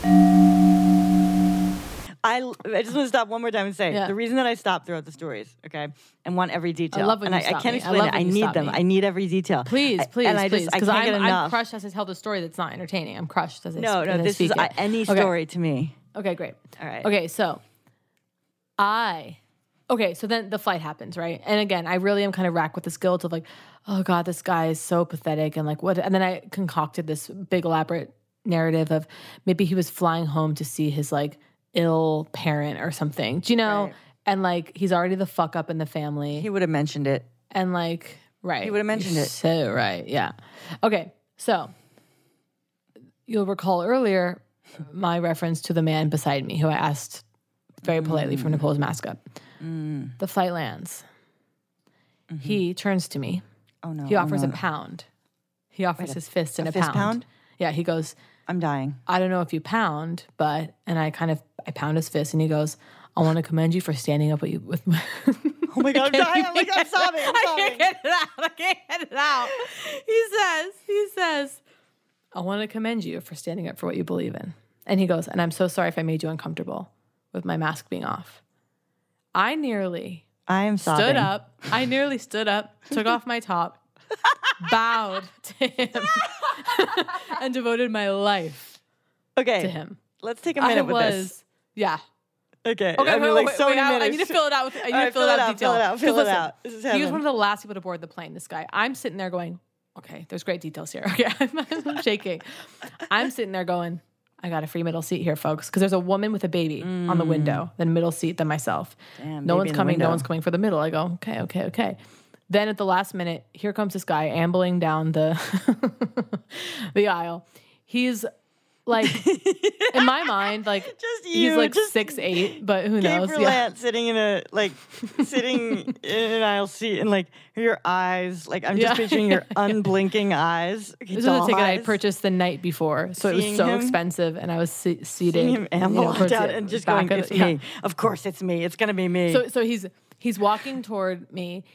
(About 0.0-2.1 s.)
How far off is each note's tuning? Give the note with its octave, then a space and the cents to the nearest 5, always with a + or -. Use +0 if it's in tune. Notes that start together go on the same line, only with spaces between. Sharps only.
F#3 +0 D4 +0 F5 +0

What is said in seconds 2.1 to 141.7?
I, I just want to stop one more time and say Yeah. the reason that I stop throughout the stories, okay, and want every detail. I love when and you I, I can't me. I explain it. I need them. me. I need every detail. Please, please, and I please, because I'm, I'm crushed as I tell the story that's not entertaining. I'm crushed as I no, no, this is any Okay. story to me. Okay, great. All right. Okay, so I okay, so then the flight happens, right? And again, I really am kind of racked with this guilt of like, oh god, this guy is so pathetic and like what and then I concocted this big elaborate narrative of maybe he was flying home to see his like ill parent or something. Do you know? Right. And like he's already the fuck up in the family. He would have mentioned it. and like right. He would have mentioned it. So right, yeah. Okay, so you'll recall earlier my reference to the man beside me who I asked very politely to pull mask up. Mm. The flight lands. He turns to me. Oh no. He oh, offers no. a pound. He offers Wait, his fist in a a, pound. pound? Yeah, he goes, I'm dying. I don't know if you pound, but and I kind of I pound his fist and he goes, I want to commend you for standing up with you with my Oh my god, I'm dying. Oh my god, I'm sobbing. I'm I can't get it out. I can't get it out. He says, he says, I want to commend you for standing up for what you believe in. And he goes, and I'm so sorry if I made you uncomfortable with my mask being off. I nearly I am sobbing. stood up. I nearly stood up, took off my top, bowed to him, and devoted my life Okay. to him. Let's take a minute I with was, this. yeah. Okay. Okay, I mean, wait, like wait, so wait, many I, I need to fill it out. With, I need All to right, fill, it out. Fill it out. Fill it out. This is he was one of the last people to board the plane. This guy. I'm sitting there going, okay, there's great details here. Okay, I'm, I'm shaking. I'm sitting there going, I got a free middle seat here, folks, because there's a woman with a baby on the mm. window, then middle seat, then myself. Damn, no one's coming. No one's coming for the middle. I go, okay, okay, okay. Then at the last minute, here comes this guy ambling down the the aisle. He's like, in my mind, like Just you, he's like just six eight, but who knows? Gabriel Ant sitting in a like sitting in an aisle seat and like your eyes like I'm just Yeah. picturing your unblinking eyes. This was a ticket I purchased the night before, so it was so him- expensive, and I was se- seated. seeing him you know, down and just going, of "It's yeah. me. Of course, it's me. It's gonna be me." So so he's he's walking toward me.